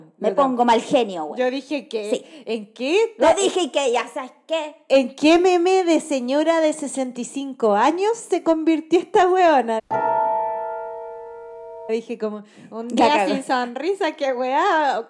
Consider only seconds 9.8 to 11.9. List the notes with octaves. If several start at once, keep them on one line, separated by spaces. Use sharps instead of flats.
A#4 E5 A5